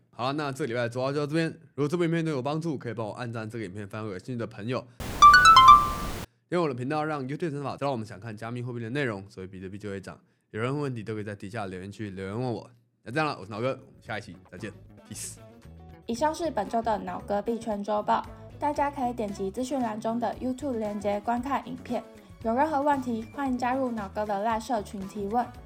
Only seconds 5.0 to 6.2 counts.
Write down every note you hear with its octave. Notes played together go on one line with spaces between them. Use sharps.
D6
F#6
E6
C6
D6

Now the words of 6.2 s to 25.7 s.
因为我的频道让 YouTube 算法知道我们想看加密货币的内容，所以比特币就会涨。有任何问题都可以在底下留言区留言问我。那这样了，我是脑哥，我们下一期再见，peace。以上是本周的脑哥币圈周报，大家可以点击资讯栏中的 YouTube 链接观看影片。有任何问题，欢迎加入脑哥的赖社群提问。